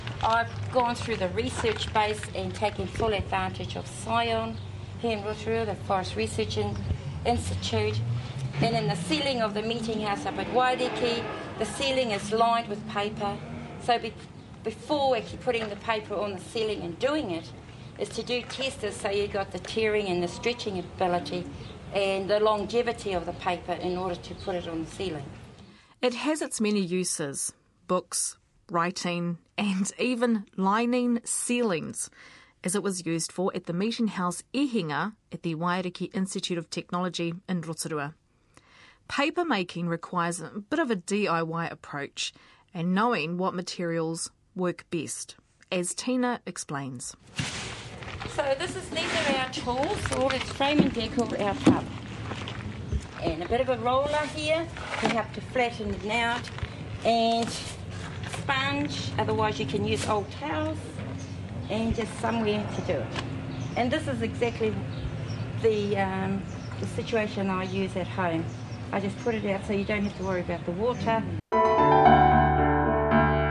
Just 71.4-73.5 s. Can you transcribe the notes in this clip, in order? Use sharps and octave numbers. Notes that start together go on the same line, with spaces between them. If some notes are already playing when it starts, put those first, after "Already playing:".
A3 B5
B5
D3 A5
G5
D2 F#5
D2
D3
A3
D2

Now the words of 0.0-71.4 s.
I've gone through the research base and taken full advantage of Scion here in Rotorua, the Forest Research Institute. And in the ceiling of the meeting house up at Waiariki, the ceiling is lined with paper. So before actually putting the paper on the ceiling and doing it, is to do testers so you got the tearing and the stretching ability and the longevity of the paper in order to put it on the ceiling. It has its many uses books, writing, and even lining ceilings, as it was used for at the meeting house Ehinga at the Waiariki Institute of Technology in Rotorua. Paper making requires a bit of a DIY approach and knowing what materials work best, as Tina explains. So this is these are our tools. Its frame and our tub, and a bit of a roller here to help to flatten it out, and sponge. Otherwise, you can use old towels, and just somewhere to do it. And this is exactly the um, the situation I use at home. I just put it out so you don't have to worry about the water.